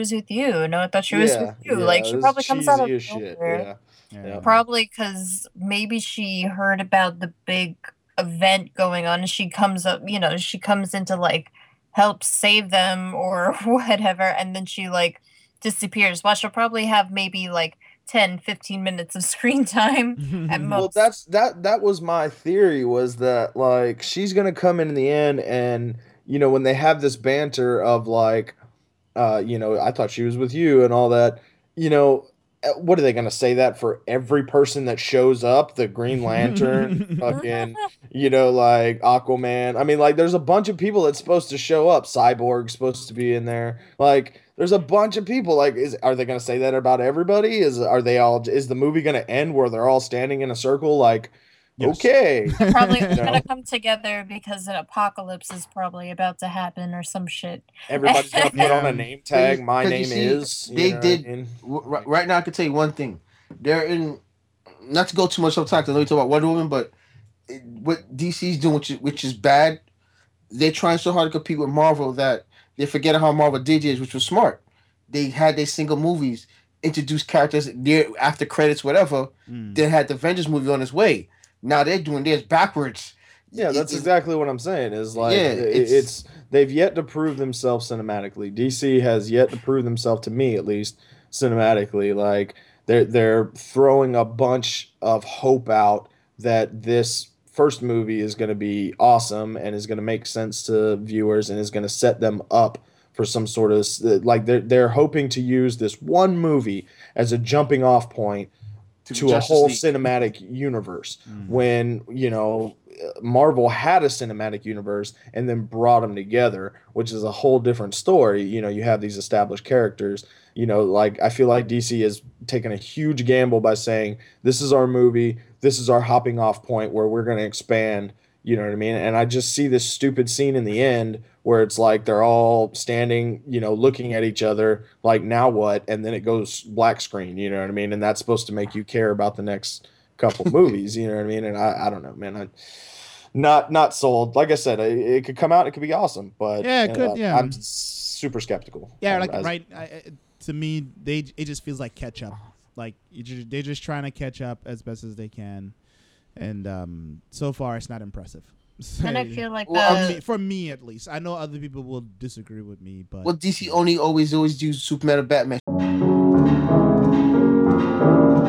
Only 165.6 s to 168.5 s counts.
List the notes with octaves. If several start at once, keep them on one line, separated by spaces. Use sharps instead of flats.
F#2
C#3 F#3
D2
C3 E3 G#3
C#3
F#3 A#3
F2
C#3 E3 G3 A#3
C#3